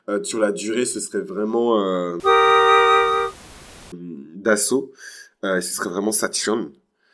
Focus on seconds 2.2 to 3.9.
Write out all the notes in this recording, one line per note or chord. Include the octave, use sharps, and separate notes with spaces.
G4 A#4 D#6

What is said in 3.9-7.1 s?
d'assaut, ce serait vraiment Saturne.